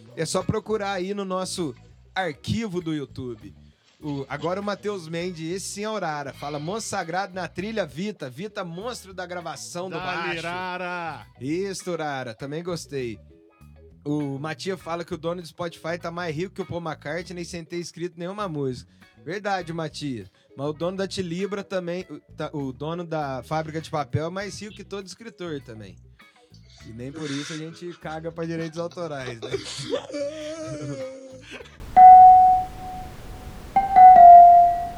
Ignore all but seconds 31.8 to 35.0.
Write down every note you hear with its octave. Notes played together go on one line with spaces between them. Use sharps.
F#5
G5
F#5
F5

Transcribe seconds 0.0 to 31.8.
é só procurar aí no nosso arquivo do YouTube. O- agora o Matheus Mendes, esse sim é Aurara, fala Monstro Sagrado na trilha Vita, Vita monstro da gravação do baixo. Galera! Isso, Rara, também gostei. O Matias fala que o dono do Spotify tá mais rico que o Paul McCartney sem ter escrito nenhuma música. Verdade, Matias. Mas o dono da Tilibra também, o, tá- o dono da fábrica de papel é mais rico que todo escritor também. E nem por isso a gente caga pra direitos autorais, né?